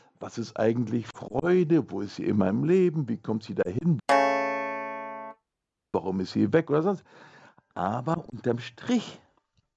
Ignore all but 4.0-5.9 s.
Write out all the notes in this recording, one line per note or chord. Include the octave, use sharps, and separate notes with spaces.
C#3 A3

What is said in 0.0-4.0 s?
was ist eigentlich Freude? Wo ist sie in meinem Leben? Wie kommt sie dahin?